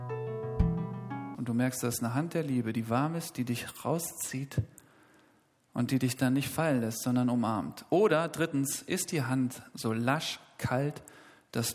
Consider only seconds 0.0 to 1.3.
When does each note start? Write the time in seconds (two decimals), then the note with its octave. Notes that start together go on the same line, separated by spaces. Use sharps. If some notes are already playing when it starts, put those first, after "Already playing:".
Already playing: B2
0.09 A4
0.27 A3
0.43 B2
0.59 E3 G3
0.77 G3
0.93 G3
1.10 C#4